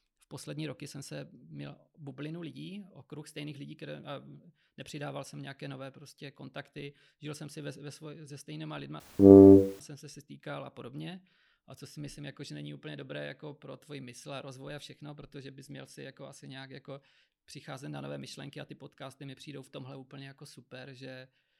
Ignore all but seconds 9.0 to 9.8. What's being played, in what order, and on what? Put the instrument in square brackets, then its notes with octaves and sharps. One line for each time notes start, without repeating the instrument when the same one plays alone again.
[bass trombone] G2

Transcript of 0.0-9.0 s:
v poslední roky jsem se měl bublinu lidí, okruh stejných lidí, které, a nepřidával jsem nějaké nové prostě kontakty, žil jsem si ve, ve svoj, se stejnýma lidma,